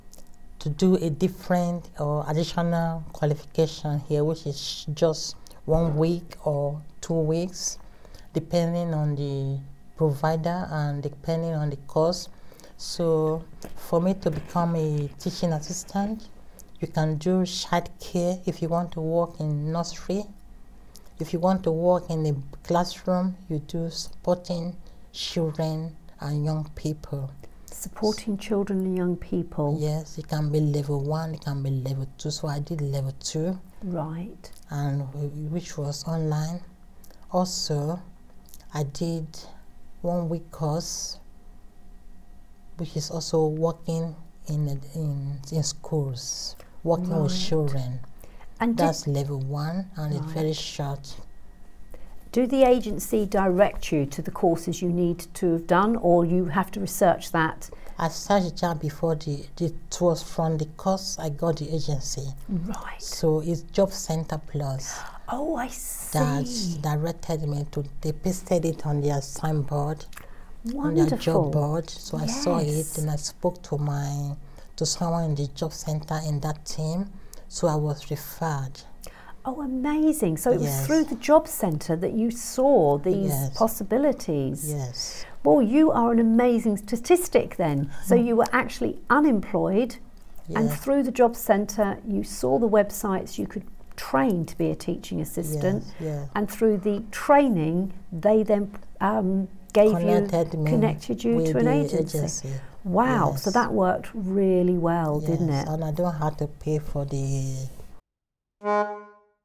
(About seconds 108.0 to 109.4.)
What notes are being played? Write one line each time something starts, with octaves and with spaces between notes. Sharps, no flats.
G#3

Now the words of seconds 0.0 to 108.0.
to do a different or additional qualification here, which is just one week or two weeks, depending on the provider and depending on the course. So for me to become a teaching assistant, you can do child care if you want to work in nursery. If you want to work in the classroom, you do supporting children and young people. Supporting children and young people. Yes, it can be level one, it can be level two. So I did level two, Right. and which was online. Also, I did one week course, which is also working in in in schools, working with children. And That's level one, and it's very short. do the agency direct you to the courses you need to have done, or you have to research that? I searched it before the, the it was from the course I got the agency. Right. So it's Job Center Plus Oh, I see. that directed me to. They pasted it on their signboard, on their job board. So I saw it and I spoke to my to someone in the job center in that team. So I was referred. Oh, amazing. So it was through the job centre that you saw these Yes. possibilities. Yes. Well, you are an amazing statistic then. So you were actually unemployed, and through the job centre, you saw the websites you could train to be a teaching assistant, Yes. Yes. and through the training, they then um, gave Connected you, me connected you to an agency. agency. Wow! So that worked really well, didn't Yes, it? And I don't have to pay for the